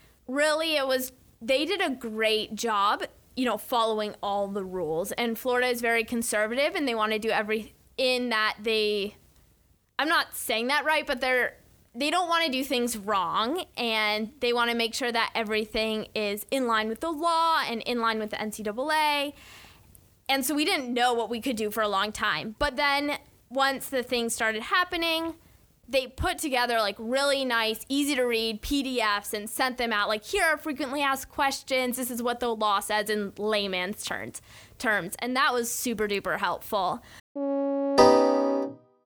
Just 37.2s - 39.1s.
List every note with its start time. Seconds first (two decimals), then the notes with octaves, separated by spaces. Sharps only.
37.38 C#4
37.98 B3 D#4 G4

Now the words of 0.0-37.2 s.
really, it was, they did a great job, you know, following all the rules. And Florida is very conservative and they want to do every, in that they, I'm not saying that right, but they're they don't want to do things wrong and they want to make sure that everything is in line with the law and in line with the NCAA. And so we didn't know what we could do for a long time. But then once the things started happening, they put together like really nice, easy to read PDFs and sent them out like here are frequently asked questions. This is what the law says in layman's terms. Terms. And that was super duper helpful.